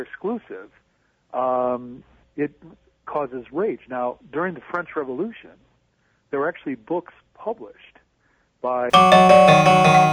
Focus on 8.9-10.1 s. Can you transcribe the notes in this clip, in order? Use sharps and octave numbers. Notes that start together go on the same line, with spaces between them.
F#3 D6
F#3 D#5
F#3 D5
D#3 D#5
F#3
D#3
F#5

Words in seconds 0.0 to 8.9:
exclusive, um, it causes rage. Now, during the French Revolution, there were actually books published by